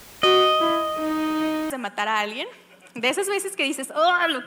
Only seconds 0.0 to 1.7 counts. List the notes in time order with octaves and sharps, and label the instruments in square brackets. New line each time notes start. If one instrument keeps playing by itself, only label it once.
[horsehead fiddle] F#4 [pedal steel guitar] D#5
[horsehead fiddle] E4
D#4